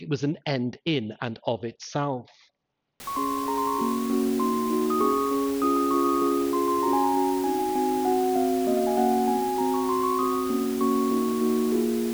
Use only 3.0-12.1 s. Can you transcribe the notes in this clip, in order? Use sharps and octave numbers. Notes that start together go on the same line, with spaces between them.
C#6
C#4 G#4 C6
C#4 G#4 A#5
C6
C#6
A#3 C#4 F#4
A#3 C#4 F#4
A#3 D#4 F#4 C6
A#3 D#4 F#4
D#6
C#4 G#4 C#6
C#4 G#4
C#4 F4 G#4 D#6
D#6
C#4 F4 G#4 C#6
D#6
C#4 F4 G#4
C#4 F4 G#4 C6
C6
C#4 F#4 A#5
G#5
A#5
C#4 F#4
C4 D#4 F#4 G#5
G#5
C4 D#4 F#4 G#5
C4 F#4 F#5
C4 F#4 F5
A#3 C#4 F#4 D#5
F5
G#5
A#3 C#4 F#4 F#5
C4 F#4 G#5
G#5
C4 F#4 A#5
C#6
C4 F#4 C6
C#6
C4 F#4 D#6
A#3 C#4 F#4
A#3 C#4 F#4 C#6
A#3 D#4 F#4
A#3 D#4 F#4
A#3 F4 G#4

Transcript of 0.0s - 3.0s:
it was an end in and of itself.